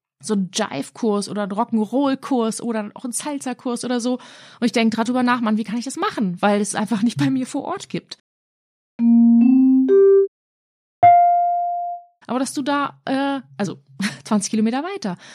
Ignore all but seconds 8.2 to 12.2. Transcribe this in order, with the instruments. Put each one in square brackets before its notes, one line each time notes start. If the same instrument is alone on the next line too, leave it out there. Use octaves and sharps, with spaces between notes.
[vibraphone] A#3
C4
G4
[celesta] F5